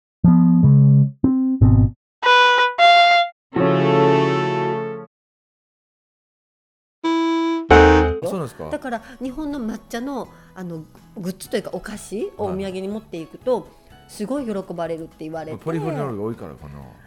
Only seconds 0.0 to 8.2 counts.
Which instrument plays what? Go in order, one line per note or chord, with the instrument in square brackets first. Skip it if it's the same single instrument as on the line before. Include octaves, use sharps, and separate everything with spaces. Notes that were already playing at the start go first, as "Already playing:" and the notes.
[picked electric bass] F3 B3
C#3 G#3
C4
G#1 B2 C4
[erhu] B4
F5
[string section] C#3 A3 [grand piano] F3 C#4 [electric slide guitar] E4 F#4 [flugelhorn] A4
[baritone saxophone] E4
[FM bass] D#2 [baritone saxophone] D#3 [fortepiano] G#3 C4 F#5 [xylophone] A4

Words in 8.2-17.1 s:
あそうなんですか。だから日本の抹茶のあのグッズというかお菓子をお土産に持っていくと、すごい喜ばれるって言われて。ポリフェノールが多いからかな。